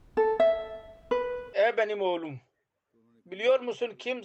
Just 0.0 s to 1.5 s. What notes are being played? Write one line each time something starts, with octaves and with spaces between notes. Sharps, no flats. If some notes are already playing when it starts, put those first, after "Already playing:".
A4
E5
B4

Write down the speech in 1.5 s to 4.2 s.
ey benim oğlum biliyor musun kim